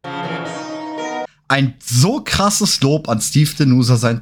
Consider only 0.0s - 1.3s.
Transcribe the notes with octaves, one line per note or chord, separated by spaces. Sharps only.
C#3 F3
A#2 C#3 E3
D#4
B3 A#4